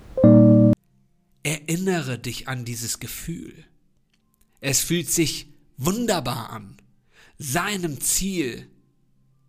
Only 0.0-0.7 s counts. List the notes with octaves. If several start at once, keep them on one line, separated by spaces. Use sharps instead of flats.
C5
A#2 G3 A#3 D#4 D5